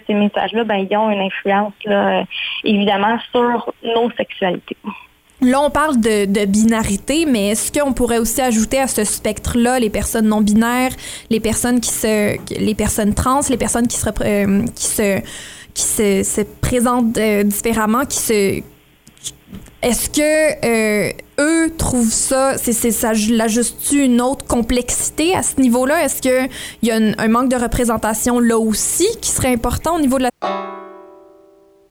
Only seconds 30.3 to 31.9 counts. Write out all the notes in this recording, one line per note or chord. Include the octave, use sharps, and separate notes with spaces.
G3 E4 F#4 G#4